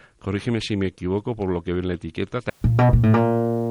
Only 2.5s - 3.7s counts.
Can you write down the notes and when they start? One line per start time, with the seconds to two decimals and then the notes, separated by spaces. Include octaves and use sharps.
2.64 A#2
2.79 B2
2.93 A#2
3.03 A2
3.14 A#2